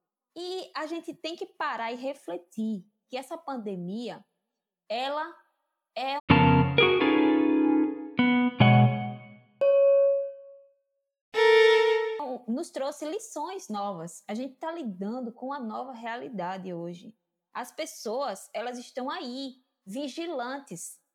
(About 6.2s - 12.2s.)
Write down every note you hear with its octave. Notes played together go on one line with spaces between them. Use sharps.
F2 C#3 B3 C#4 A#4 A5
F#4 G#4 A#4
C#4 D#4 F4 G#4 A4 B4
B3
B2 G#3 C#5 D#5 F#5
C#5
A4 A#4